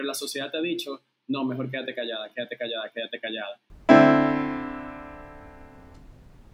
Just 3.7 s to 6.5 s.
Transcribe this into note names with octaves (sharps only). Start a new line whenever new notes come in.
D3 C4 E4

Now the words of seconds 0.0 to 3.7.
la sociedad te ha dicho, no, mejor quédate callada, quédate callada, quédate callada.